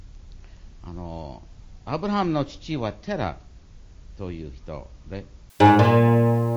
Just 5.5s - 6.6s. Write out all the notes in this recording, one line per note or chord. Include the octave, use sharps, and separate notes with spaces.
G#2
A#2